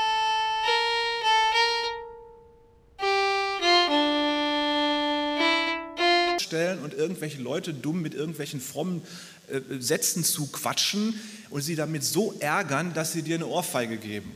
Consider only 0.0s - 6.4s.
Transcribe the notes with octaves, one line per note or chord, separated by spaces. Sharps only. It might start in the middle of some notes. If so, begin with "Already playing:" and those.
Already playing: A4
A#4
A4
A#4
G4
F4
D4
E4
F4